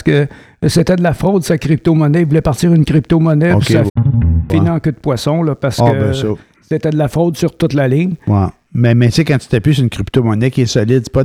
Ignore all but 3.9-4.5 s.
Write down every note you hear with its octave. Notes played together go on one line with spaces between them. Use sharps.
A#2
C#3
A#2
E2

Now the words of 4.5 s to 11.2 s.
fini en queue de poisson là, parce Ah, que ben c'était de la fraude sur toute la ligne. Ouais. Mais, mais tu sais, quand tu t'appuies sur une crypto-monnaie qui est solide, c'est pas